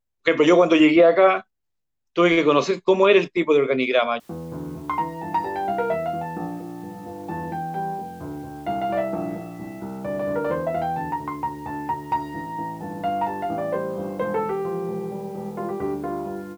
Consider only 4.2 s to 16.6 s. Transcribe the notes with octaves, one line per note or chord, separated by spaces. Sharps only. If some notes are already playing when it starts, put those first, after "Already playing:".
E2
D2
D2
C6
E3 A#5
G1 A5
A#5
G3 A5
G5
C2 F5
A#4
E2 E5
F5
E2
A5
A#1
A#1
G1
G1
E2 A5
E2 G5
G3 G5
F1
D2
D2
C2 F5
F5
C2 D5
E5
A#1
A#1
C2
C2
D2 D5
D5
D2
A#4
D5
E2 C5
E5
E2 F5
G5
D2 A5
A#5
D2
C6
D2 A#5
D2 A5
D2 A#5
D2 A#5
A1
A1
G1 A5
G1 F5
A#5
G3 A5
F5
A1
D5
G3 C5
G1
E1 C5
A4
E1
G4
F3
E1
G3
E1
G3 F4
G4
D2 G4
G3 F4
G1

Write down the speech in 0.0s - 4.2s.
Por ejemplo, yo cuando llegué acá, tuve que conocer cómo era el tipo de organigrama.